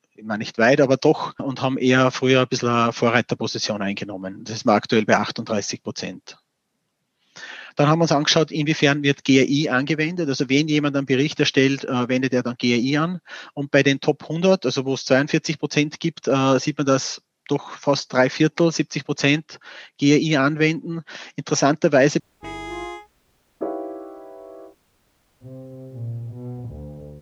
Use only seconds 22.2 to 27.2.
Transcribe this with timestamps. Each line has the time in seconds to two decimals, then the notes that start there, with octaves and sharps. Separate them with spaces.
22.43 G1 E4 G#4
22.66 F4
23.61 D#4 E4 G4 B4 C#5 F5
25.44 C3
25.91 A#2
26.31 B2
26.69 D2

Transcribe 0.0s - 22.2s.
ich meine nicht weit, aber doch und haben eher früher ein bisschen eine Vorreiterposition eingenommen. Das ist mal aktuell bei 38 Prozent. Dann haben wir uns angeschaut, inwiefern wird GRI angewendet. Also wenn jemand einen Bericht erstellt, äh, wendet er dann GRI an. Und bei den Top 100, also wo es 42 Prozent gibt, äh, sieht man, dass doch fast drei Viertel, 70 Prozent GRI anwenden. Interessanterweise